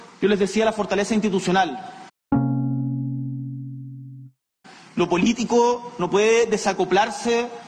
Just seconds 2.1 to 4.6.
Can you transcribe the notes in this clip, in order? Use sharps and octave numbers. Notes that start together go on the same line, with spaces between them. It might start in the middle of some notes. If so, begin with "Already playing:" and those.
C3 A#3 C#4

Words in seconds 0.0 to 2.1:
yo les decía la fortaleza institucional.